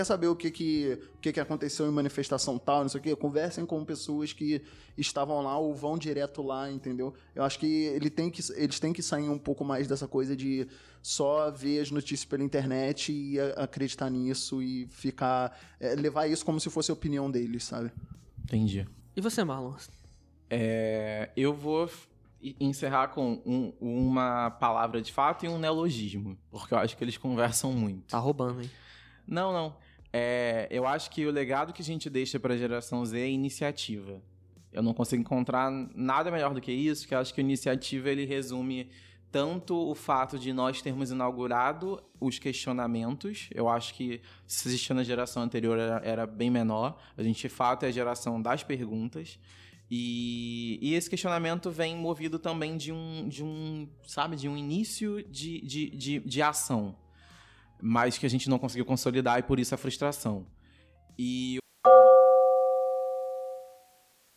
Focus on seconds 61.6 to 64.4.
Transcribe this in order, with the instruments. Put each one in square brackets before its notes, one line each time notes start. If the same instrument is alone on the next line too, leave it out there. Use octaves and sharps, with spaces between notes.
[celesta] C5 F#5 D6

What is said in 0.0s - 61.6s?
saber o que que, o que, que aconteceu em manifestação tal, não sei o quê? Conversem com pessoas que estavam lá ou vão direto lá, entendeu? Eu acho que, ele tem que eles têm que sair um pouco mais dessa coisa de só ver as notícias pela internet e a- acreditar nisso e ficar. é, levar isso como se fosse a opinião deles, sabe? Entendi. E você, Marlon? É, eu vou encerrar com um- uma palavra de fato e um neologismo, porque eu acho que eles conversam muito. Tá roubando, hein? Não, não. É, eu acho que o legado que a gente deixa para a geração Z é iniciativa. Eu não consigo encontrar nada melhor do que isso, que eu acho que a iniciativa ele resume tanto o fato de nós termos inaugurado os questionamentos. Eu acho que se existia na geração anterior era, era bem menor. A gente, de fato, é a geração das perguntas. E, e esse questionamento vem movido também de um, de um sabe, de um início de, de, de, de ação mas que a gente não conseguiu consolidar e por isso a frustração. E